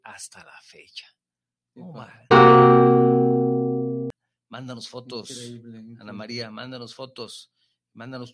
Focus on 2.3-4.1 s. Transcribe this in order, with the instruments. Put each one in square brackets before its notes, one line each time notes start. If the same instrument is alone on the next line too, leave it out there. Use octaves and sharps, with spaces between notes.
[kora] C3 A#3 C4 F#4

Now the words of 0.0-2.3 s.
hasta la fecha. Oh,